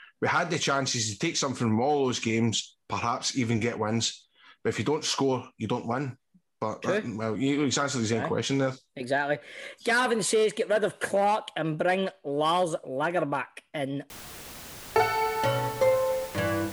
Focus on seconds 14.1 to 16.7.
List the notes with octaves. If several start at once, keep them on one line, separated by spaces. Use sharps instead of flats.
A4 F#5
B2 C#4
C5
G2 E3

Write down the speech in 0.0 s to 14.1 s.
We had the chances to take something from all those games, perhaps even get wins. But if you don't score, you don't win. But uh, that- well, you answered the same Aye. question there. Exactly. Gavin says get rid of Clarke and bring Lars Lagerbäck in.